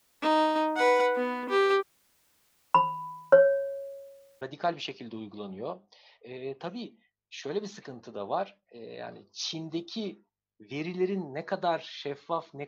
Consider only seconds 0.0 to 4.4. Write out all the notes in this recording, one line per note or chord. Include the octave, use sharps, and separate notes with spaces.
D#4
B4 F#5
B3
G4
B5
C#5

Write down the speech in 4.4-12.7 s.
radikal bir şekilde uygulanıyor. E, tabii şöyle bir sıkıntı da var. E, yani Çin'deki verilerin ne kadar şeffaf, ne